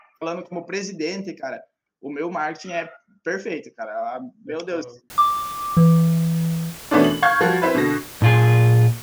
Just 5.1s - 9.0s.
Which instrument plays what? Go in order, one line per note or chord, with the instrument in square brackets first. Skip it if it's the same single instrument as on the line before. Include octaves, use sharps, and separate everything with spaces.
[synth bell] D6
E3
[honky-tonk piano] B2 E3 A3 B3 C#4 D4
F#7
F5 C#6 G6 G#6
F3 G3 F#4
C4 E4 B4
B2 D3 A#6
[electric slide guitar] A#2 F4 G#4